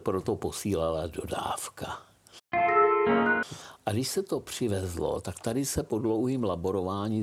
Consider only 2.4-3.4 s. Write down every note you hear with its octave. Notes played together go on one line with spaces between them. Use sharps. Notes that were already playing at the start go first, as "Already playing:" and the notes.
F4 A4 F5
G#4 E6 A#6
A#3 C#4 D#4
F4 F#6